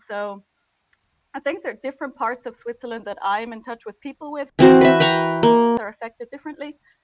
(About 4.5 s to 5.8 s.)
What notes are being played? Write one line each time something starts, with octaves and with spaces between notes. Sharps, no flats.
E3 C4 F#4 C5
B4 E5
B4 G5 A#5 C#6
A#3